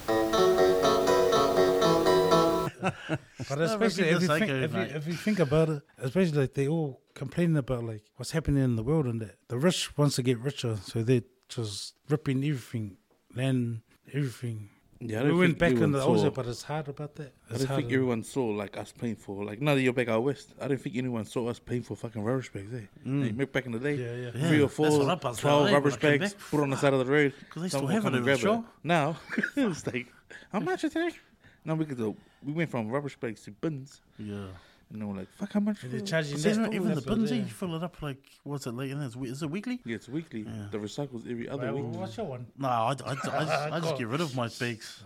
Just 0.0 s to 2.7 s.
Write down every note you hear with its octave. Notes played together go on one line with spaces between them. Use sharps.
A2
F#3 A3
F#2
C#3 A3
F#2 B4
C#3 A3
F#2
E3 A3
F#2 B5
E3 A3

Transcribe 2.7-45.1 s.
but especially if the you, think, if, you, if you think about it, especially like they all complaining about like what's happening in the world and that the rich wants to get richer, so they're just ripping everything, land, everything. Yeah, we went back in the Oza, but it's hard about that. I don't think everyone saw like us playing for like now that you're back out west. I don't think anyone saw us playing for fucking rubbish bags. Eh? Mm. Back in the day, Yeah, yeah. Yeah, three or four, what 12 out, eh, rubbish bags back. put on the side of the road. 'Cause they still have it in the shop. Now it's like how much is it? Now we could. We went from rubbish bags to bins, Yeah. And then we're like, "Fuck, how much?" And they're charging But even, even the that's bins, eh, they- you fill it up like, what's it like? And it's, is it weekly? Yeah, it's weekly. Yeah. The recycles every other Well, week. what's your one? No, I, I, I, just, I just get rid of my bags.